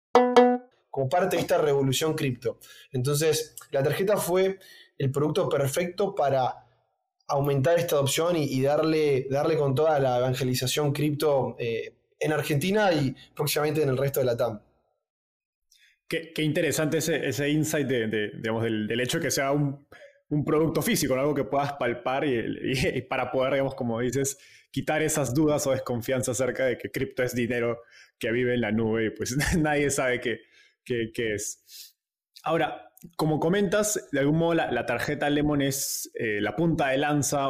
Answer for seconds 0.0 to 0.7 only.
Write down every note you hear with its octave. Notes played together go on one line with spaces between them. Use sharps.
B3
B3